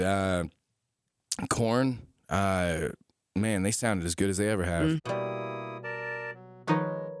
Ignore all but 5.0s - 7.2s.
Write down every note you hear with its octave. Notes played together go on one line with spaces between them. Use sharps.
B2 G3 A#3 E4 D#6
A#4 D5 A5
F#3
D#3 F3 G#3 D#4 A#4 B4 C#5